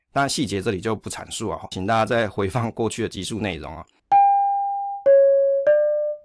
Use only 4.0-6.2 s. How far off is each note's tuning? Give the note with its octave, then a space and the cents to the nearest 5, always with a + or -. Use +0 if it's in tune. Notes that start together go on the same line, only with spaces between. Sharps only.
G5 +35
C#5 -10
D5 +25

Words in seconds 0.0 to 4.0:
当然细节这里就不阐述啊，请大家再回放过去的集数内容啊。